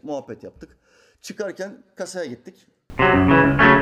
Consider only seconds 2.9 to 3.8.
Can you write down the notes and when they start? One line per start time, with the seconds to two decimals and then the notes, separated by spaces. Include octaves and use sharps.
2.99 C3 F#3
3.14 F#2
3.28 C#3 E3
3.44 C#2
3.59 C#3 F#3 A3 C#4